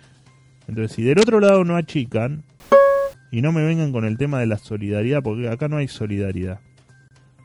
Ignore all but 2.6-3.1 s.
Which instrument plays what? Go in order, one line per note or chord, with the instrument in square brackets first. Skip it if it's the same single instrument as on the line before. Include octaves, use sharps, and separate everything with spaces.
[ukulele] C#5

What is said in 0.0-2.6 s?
Entonces, si del otro lado no achican,